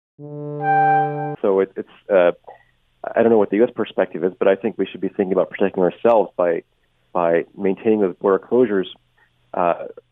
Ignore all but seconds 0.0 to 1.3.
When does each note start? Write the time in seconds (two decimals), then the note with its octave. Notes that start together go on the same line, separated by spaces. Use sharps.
0.20 D3
0.62 G5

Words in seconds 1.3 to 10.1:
So it, it's, uh, I don't know what the U.S. perspective is, but I think we should be thinking about protecting ourselves by by maintaining those border closures uh,